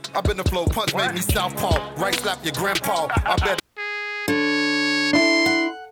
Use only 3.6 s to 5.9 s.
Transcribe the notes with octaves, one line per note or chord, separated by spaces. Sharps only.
G#4
D3 C#5
D4 E4 C6
F#5